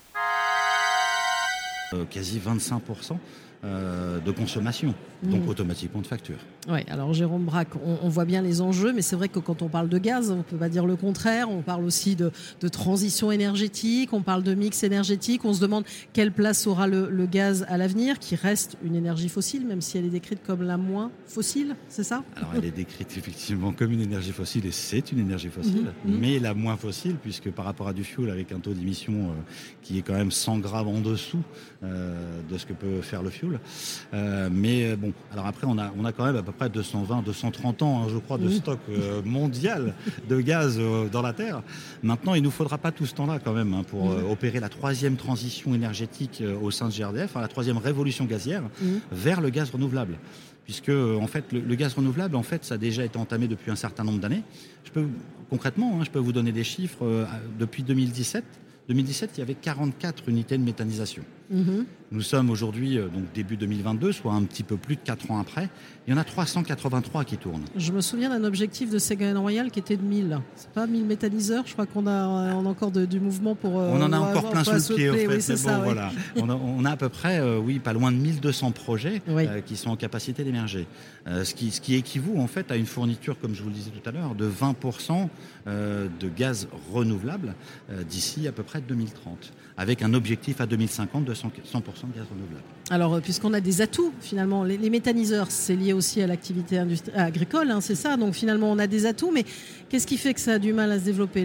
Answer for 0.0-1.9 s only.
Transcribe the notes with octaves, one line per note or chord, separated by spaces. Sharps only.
G#4 F5 F#5 A#5 C6 G6 B6